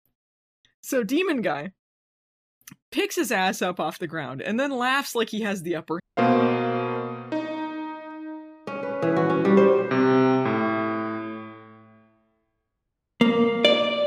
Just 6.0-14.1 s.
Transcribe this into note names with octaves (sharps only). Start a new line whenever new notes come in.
B2 A#3 C5 F5
D#4
C#4
B4
E3
F#4
C#4
G3
C5
C3
A2
A#3
D5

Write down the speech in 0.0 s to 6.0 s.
So demon guy picks his ass up off the ground and then laughs like he has the upper